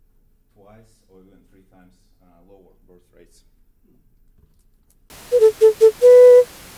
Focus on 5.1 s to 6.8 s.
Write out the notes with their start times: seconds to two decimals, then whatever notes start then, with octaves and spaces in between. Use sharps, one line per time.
5.32 B4
5.40 A4
5.61 A4
5.81 A4
6.02 B4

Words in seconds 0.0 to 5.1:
twice or even three times uh, lower birth rates.